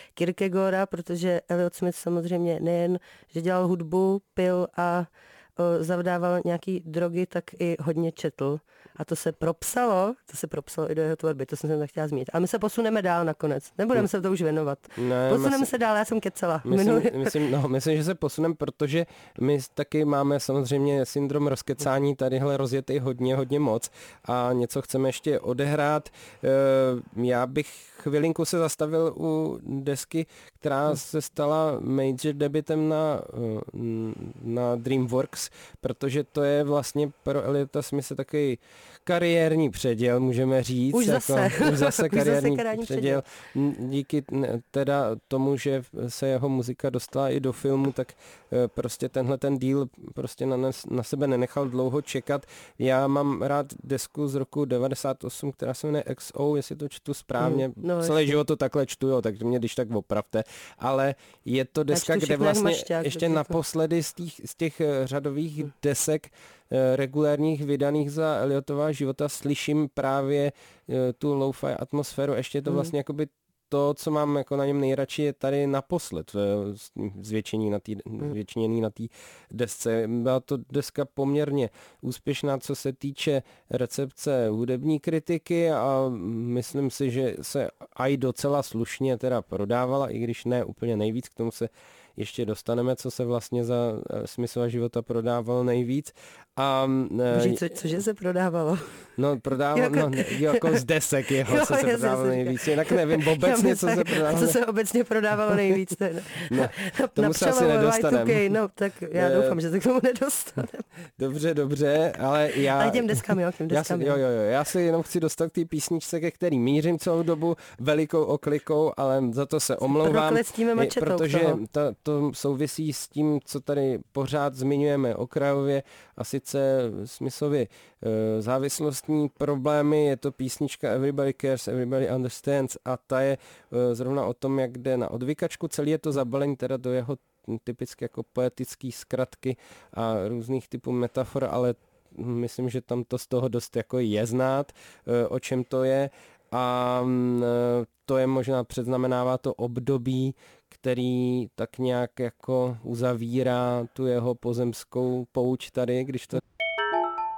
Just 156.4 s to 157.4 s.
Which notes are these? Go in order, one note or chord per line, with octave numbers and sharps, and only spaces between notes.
E5 C#7 G7
G#4 A#5 E6 G6 A6 F#7
F4 E5 G#5 A5
E6
A5